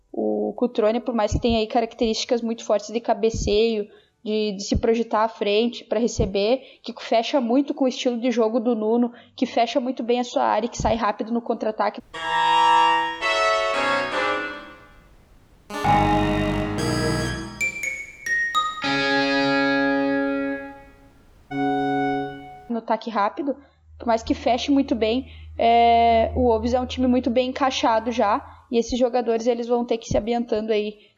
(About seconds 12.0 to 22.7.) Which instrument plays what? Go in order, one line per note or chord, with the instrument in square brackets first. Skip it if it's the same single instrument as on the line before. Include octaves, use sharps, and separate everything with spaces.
[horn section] E3 A#5
F#4 A4 C#5 E5
B2 F#3 C#4 D#4 C5 C#5
G#2 E3 C4 D4
[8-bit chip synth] G#3 D4
[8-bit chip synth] G1 [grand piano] D#2 G#2 [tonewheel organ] D#5 A#5 [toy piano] G5 G#5
[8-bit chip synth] B1 G6 G#6 [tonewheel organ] D#3 E4
[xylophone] D7
C#7
A#6
D#6
[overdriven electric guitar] C#4 G#4
[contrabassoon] C#3 [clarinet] F#5